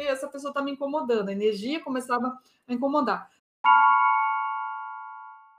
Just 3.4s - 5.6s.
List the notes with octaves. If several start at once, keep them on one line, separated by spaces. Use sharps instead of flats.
A5 B5 C#6 F6 C#7 F7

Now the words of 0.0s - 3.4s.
essa pessoa está me incomodando. A energia começava a incomodar.